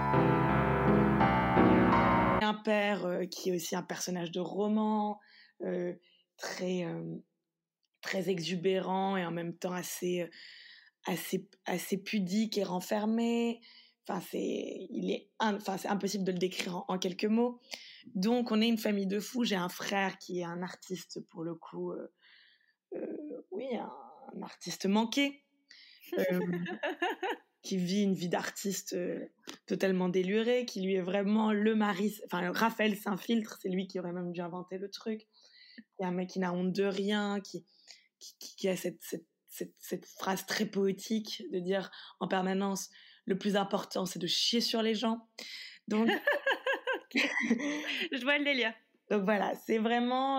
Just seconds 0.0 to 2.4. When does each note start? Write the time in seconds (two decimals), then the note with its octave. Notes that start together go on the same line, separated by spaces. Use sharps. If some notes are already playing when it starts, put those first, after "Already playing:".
Already playing: C#2 A5 B5
0.13 C3 E3 G#3
0.49 C#2
0.85 C3 E3 G#3
1.20 B1 G5 A5
1.56 A2 F#3 B3 D#4
1.92 B1 A#5 C6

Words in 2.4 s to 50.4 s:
un père qui est aussi un personnage de roman, très très exubérant et en même temps assez assez assez pudique et renfermé. Enfin, c'est, il est, enfin, c'est impossible de le décrire en, quelques mots. Donc, on est une famille de fous. J'ai un frère qui est un artiste pour le coup, euh, euh, oui, un, artiste manqué, euh, qui vit une vie d'artiste totalement délurée, qui lui est vraiment le mari, enfin, Raphaël Saint-Filtre, c'est lui qui aurait même dû inventer le truc. Mec qui n'a honte de rien, qui, qui, qui a cette, cette, cette, cette phrase très poétique de dire en permanence le plus important, c'est de chier sur les gens. Donc, je vois le délire. Donc voilà, c'est vraiment,